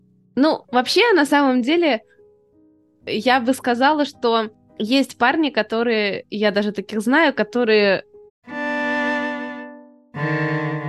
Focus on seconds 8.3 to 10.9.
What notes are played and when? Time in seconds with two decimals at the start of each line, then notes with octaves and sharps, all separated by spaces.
8.48 B3 D4
10.16 D3 D#3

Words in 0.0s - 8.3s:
ну, вообще, на самом деле, я бы сказала, что есть парни, которые, я даже таких знаю, которые